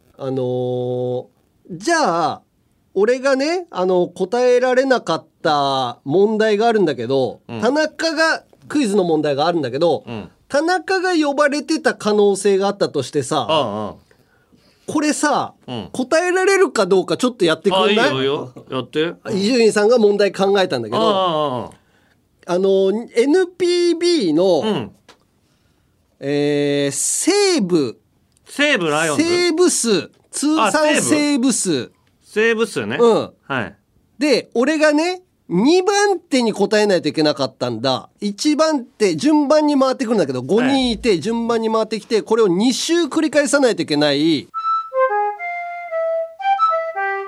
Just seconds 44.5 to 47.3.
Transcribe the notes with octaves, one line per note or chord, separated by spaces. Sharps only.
E6
C5
G#4
F5
E5
G5
E6
E5
G4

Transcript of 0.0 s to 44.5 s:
あのーじゃあ俺がねあの答えられなかった問題があるんだけど、田中がクイズの問題があるんだけど、ん。田中が呼ばれてた可能性があったとしてさあこれさ、ん。答えられるかどうかちょっとやってくんない？やって。あ伊集院さんが問題考えたんだけどあ あの NPB の、うん。えー西武西武ライオンズ？セーブ数。通算セーブ数。西武っすよね。うん。はい。で、俺がね、2番手に答えないといけなかったんだ。1番手、順番に回ってくるんだけど、5人いて、順番に回ってきて、これを2周繰り返さないといけない。